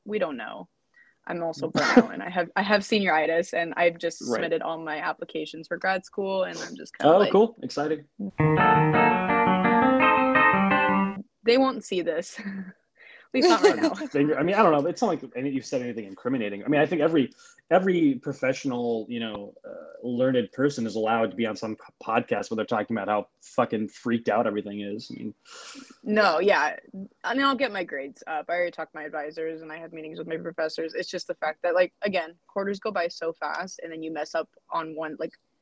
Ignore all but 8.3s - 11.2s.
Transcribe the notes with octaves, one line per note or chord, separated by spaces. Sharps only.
D#3
F#3 A#3 D#4 A4
D#3
F#3 A#3 D#4 A4
F#3
A#3 D4
F#3
A#3 D4
C4
D#4 A4 C5 D#5
C4
D#4 A4 C5 D#5
G3
D4 G4 C5
G3